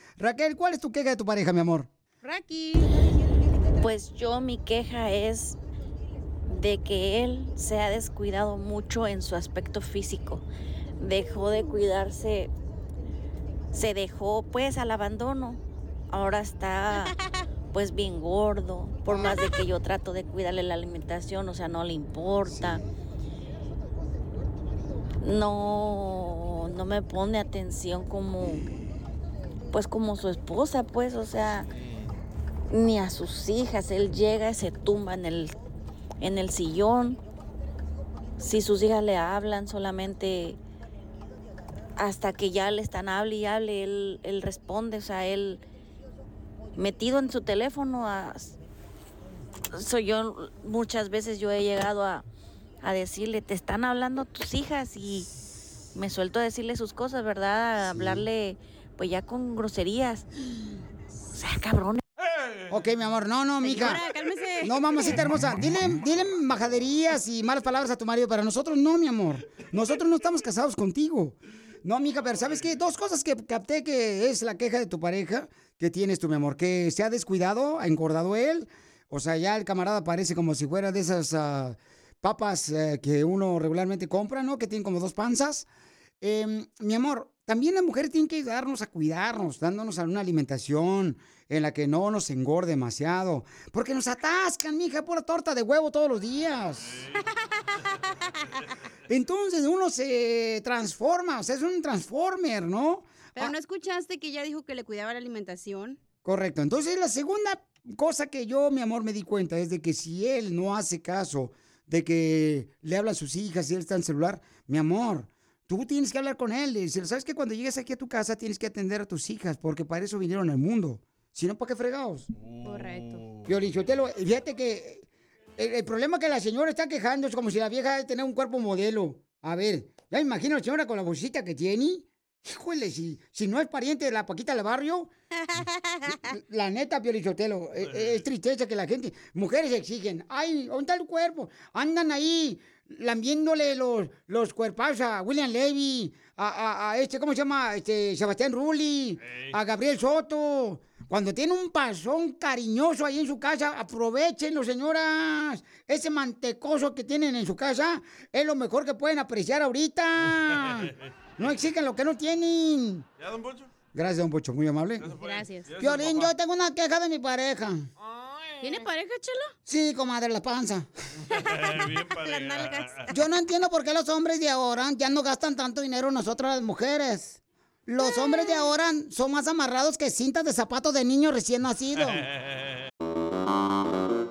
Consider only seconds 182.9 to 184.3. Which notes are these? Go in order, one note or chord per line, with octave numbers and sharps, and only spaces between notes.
E2
E2
F#2
G2
G2
E2
F#2
A#2